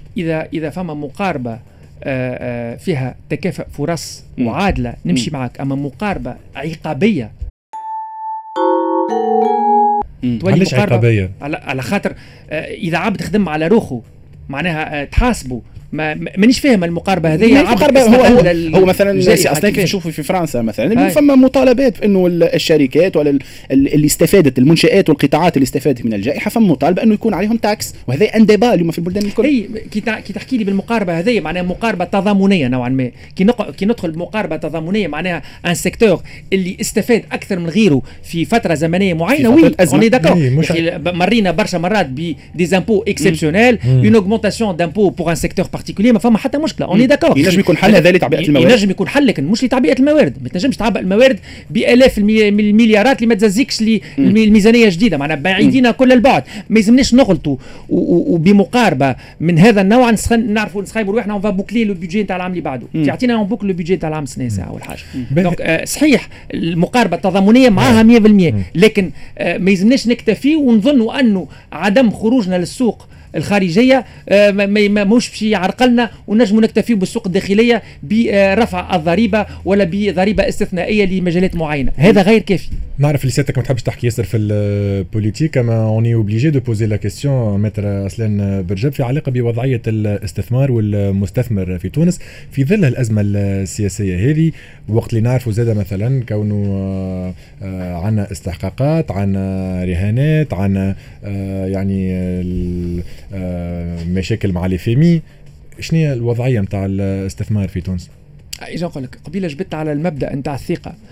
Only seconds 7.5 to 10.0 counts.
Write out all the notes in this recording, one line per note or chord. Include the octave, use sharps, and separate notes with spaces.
A5
E4 F#4 C5 A5 A#5 C#6
A3 A4 A#4 F#5 G5
A#3 G#4 G#5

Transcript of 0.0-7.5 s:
إذا إذا فما مقاربة آه، آه، فيها تكافؤ فرص معادله نمشي معك أما مقاربة عقابية